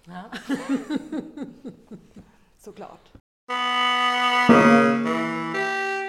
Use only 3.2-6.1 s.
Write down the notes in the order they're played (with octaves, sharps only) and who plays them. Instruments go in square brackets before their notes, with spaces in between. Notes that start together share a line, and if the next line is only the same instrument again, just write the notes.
[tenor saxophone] B3
[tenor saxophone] C#3 [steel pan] A#3
[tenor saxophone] E3
G4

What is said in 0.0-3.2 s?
Ja. såklart.